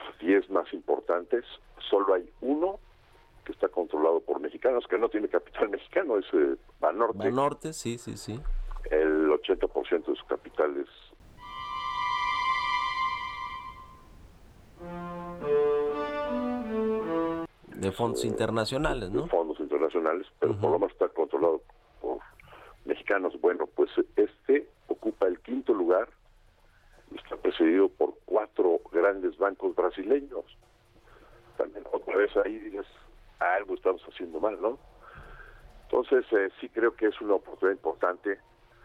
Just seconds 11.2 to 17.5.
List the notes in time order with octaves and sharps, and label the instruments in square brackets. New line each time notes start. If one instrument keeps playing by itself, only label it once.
[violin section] B5 C6 D6
[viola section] F3
D3
D4
B3
A3
E3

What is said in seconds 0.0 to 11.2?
10 más importantes, solo hay uno que está controlado por mexicanos, que no tiene capital mexicano, es eh, Banorte. Banorte, sí, sí, sí. El 80% de su capital es...